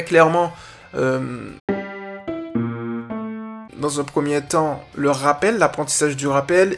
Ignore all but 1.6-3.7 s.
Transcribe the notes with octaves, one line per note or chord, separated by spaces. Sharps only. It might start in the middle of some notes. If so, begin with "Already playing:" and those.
G3
E4
A#2
A3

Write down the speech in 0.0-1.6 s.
clairement, euh,